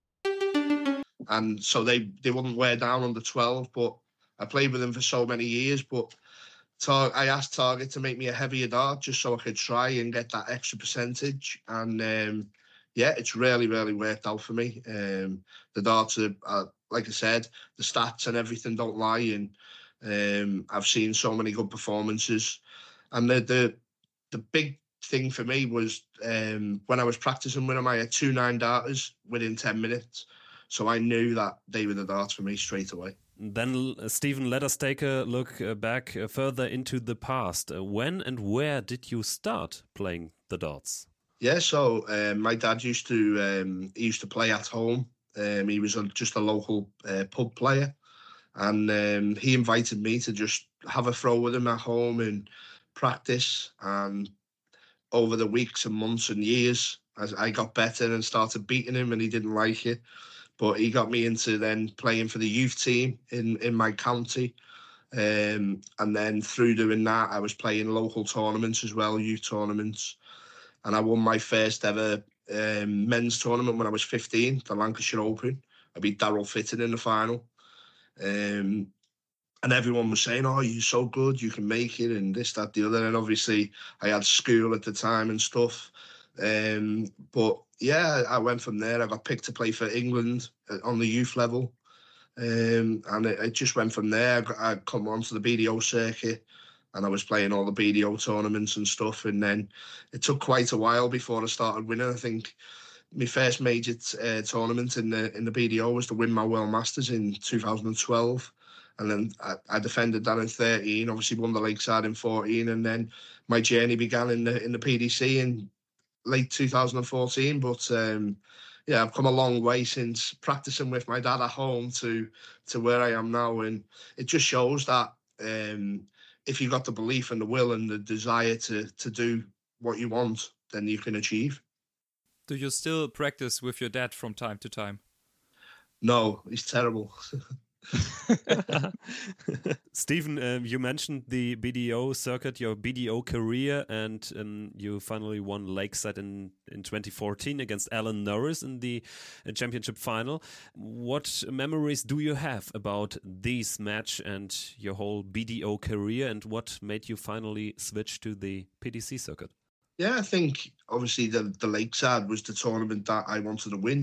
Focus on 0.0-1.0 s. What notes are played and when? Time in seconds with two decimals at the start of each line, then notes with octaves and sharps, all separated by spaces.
0.25 G4
0.41 G4
0.54 D4
0.70 D4
0.85 C#4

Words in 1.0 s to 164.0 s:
and so they they wouldn't wear down under twelve. But I played with them for so many years. But Tar- I asked Target to make me a heavier dart just so I could try and get that extra percentage, and um, yeah, it's really really worked out for me. Um, the darts are, are like I said, the stats and everything don't lie and um, I've seen so many good performances, and the the the big thing for me was um, when I was practicing with them, I had two nine darters within ten minutes, so I knew that they were the darts for me straight away. Then, uh, Stephen, let us take a look uh, back uh, further into the past. Uh, when and where did you start playing the darts? Yeah, so um, my dad used to um, he used to play at home. Um, he was a, just a local uh, pub player, and um, he invited me to just have a throw with him at home and practice. And over the weeks and months and years, as I got better and started beating him, and he didn't like it. But he got me into then playing for the youth team in in my county. Um, and then through doing that, I was playing local tournaments as well, youth tournaments. And I won my first ever um, men's tournament when I was 15, the Lancashire Open. I beat Darryl Fitton in the final. Um, and everyone was saying, "Oh, you're so good, you can make it," and this, that, the other. And obviously, I had school at the time and stuff. Um, but yeah, I went from there. I got picked to play for England uh, on the youth level, um, and it, it, just went from there. I, I come onto the BDO circuit, and I was playing all the BDO tournaments and stuff. And then it took quite a while before I started winning. I think my first major uh, tournament in the in the BDO was to win my World Masters in 2012, and then I, I, defended that in 13. Obviously, won the Lakeside in 14, and then my journey began in the in the PDC in late 2014. But um, yeah, I've come a long way since practicing with my dad at home to to where I am now, and it just shows that um, if you've got the belief and the will and the desire to to do what you want, then you can achieve. Do you still practice with your dad from time to time? No, it's terrible. Stephen, um, you mentioned the BDO circuit, your BDO career, and um, you finally won Lakeside in, in 2014 against Alan Norris in the uh, championship final. What memories do you have about this match and your whole BDO career, and what made you finally switch to the PDC circuit? Yeah, I think obviously the the Lakeside was the tournament that I wanted to win